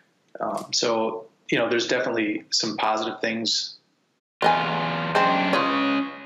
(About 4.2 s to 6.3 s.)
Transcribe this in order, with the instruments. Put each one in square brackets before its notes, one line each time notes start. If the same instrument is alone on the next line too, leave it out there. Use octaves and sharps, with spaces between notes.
[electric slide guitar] E2 F4 [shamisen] B4 D#5 G#5
[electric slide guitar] F#2 D4 C5 [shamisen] G#3 C4
[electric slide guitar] C#4 D#5 [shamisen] F4 B4 C#5